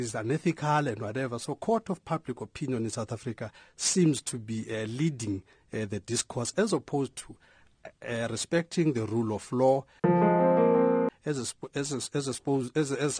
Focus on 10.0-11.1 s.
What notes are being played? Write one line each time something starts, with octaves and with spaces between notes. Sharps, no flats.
F3
G#3
C4
A#3
C4